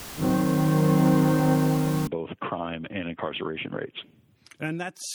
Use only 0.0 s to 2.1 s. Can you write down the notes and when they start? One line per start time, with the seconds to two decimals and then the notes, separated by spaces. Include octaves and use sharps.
0.19 D#3 F#3 C4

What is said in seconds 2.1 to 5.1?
both crime and incarceration rates. And that's